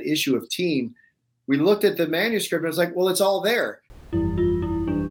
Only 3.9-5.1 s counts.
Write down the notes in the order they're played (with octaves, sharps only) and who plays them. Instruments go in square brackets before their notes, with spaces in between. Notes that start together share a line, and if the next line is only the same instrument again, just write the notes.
[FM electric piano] G1 F2 E3 G3 [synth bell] E4
[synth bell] F4
E4
[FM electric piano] E3 G3 [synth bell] D4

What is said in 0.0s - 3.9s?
issue of team. we looked at the manuscript and it was like, well, it's all there.